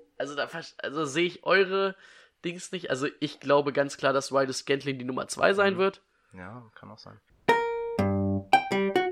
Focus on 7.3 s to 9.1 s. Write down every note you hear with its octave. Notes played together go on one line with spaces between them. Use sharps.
A#4
G2
G5
G3
F#4